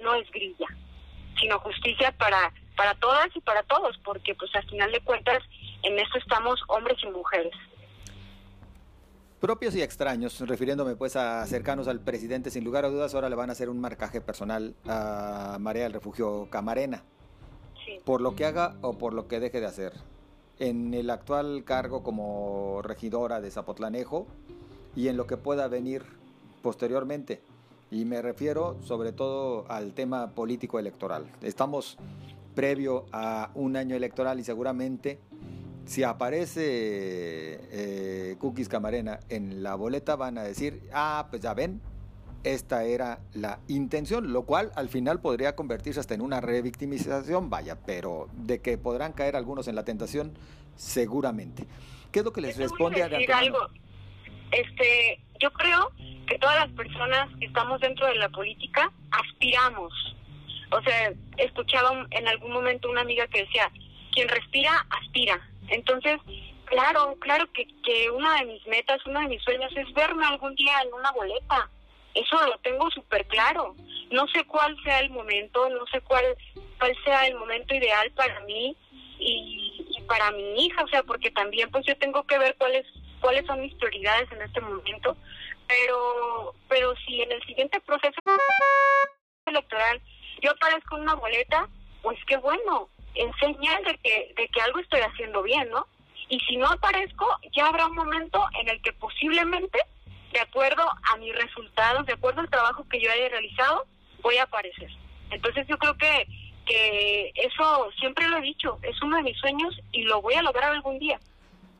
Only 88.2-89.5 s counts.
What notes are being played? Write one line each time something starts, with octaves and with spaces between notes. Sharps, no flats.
G4
C#5
G5
C#5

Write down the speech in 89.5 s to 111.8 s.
electoral yo aparezco en una boleta, pues qué bueno, en señal de que de que algo estoy haciendo bien, ¿no? Y si no aparezco, ya habrá un momento en el que posiblemente, de acuerdo a mis resultados, de acuerdo al trabajo que yo haya realizado, voy a aparecer. Entonces yo creo que que eso siempre lo he dicho, es uno de mis sueños y lo voy a lograr algún día.